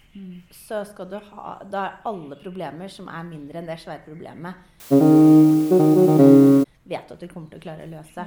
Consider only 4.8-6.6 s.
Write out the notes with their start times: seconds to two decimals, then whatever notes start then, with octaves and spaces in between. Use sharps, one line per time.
4.91 C#3
5.00 D#3
5.71 F#3
5.79 D#3
5.95 F#3
6.07 D#3
6.19 C#3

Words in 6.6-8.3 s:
vet du at du kommer til å klare å løse.